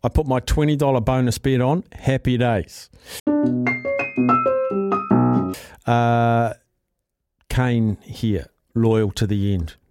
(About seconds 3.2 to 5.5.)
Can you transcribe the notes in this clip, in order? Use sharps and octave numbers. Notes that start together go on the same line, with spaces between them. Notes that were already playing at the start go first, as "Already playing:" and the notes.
D4
B2
C7
C#5
D#7
B2
E6
C5
G3
D#6
B1
F#2